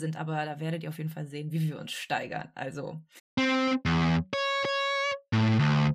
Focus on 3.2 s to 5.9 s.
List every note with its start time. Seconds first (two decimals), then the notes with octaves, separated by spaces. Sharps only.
3.38 C4
3.86 E2
4.33 C#5
4.65 C#5
5.33 A2
5.59 D2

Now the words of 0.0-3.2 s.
sind, aber da werdet ihr auf jeden Fall sehen, wie wir uns steigern. Also.